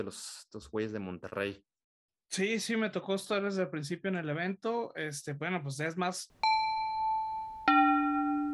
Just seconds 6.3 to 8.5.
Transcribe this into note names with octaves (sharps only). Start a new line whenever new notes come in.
A5
D4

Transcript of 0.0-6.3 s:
de los dos güeyes de Monterrey. Sí, sí, me tocó estar desde el principio en el evento. Este, bueno, pues es más,